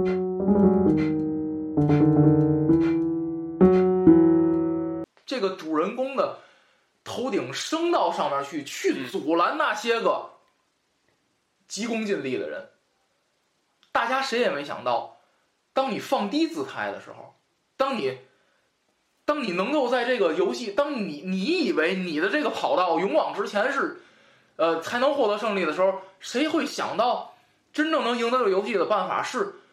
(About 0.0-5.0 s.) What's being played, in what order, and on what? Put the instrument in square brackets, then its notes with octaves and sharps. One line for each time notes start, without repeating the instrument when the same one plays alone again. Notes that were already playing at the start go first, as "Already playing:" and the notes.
Already playing: [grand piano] F#3
G3
G#3
G3
F#3
D#3
D3
D3
D#3
D3
D#3
E3
F#3
E3